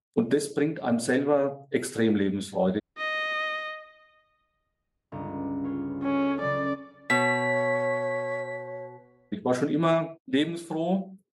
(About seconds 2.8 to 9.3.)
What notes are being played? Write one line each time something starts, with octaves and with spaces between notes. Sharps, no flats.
D#5
G1 C#2
F4 B4 C#5
C#4 F#4 A4
C#3 F#3 D5
B2 C#5 B6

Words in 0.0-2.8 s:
Und das bringt einem selber extrem Lebensfreude.